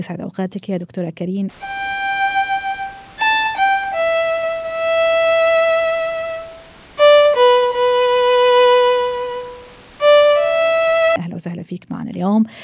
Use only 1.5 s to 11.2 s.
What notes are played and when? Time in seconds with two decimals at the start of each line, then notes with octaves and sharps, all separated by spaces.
1.67 G5
3.19 A5
3.57 G5
3.94 E5
4.71 E5
6.99 D5
7.36 B4
7.74 B4
10.01 D5
10.40 E5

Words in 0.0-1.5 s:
يسعد أوقاتك يا دكتورة كريم.